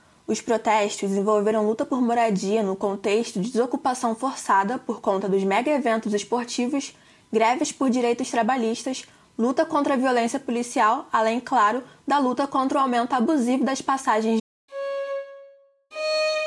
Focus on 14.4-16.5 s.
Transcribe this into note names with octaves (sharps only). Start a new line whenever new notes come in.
C#5
D#5